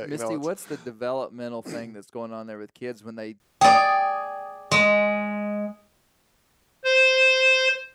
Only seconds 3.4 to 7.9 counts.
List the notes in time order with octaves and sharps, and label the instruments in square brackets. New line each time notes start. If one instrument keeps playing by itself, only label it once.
[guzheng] G#4 D5 [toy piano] G5 D#6
[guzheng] G#3 [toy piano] C6
[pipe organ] C5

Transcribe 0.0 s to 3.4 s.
you Misty, know, what's the developmental thing that's going on there with kids when they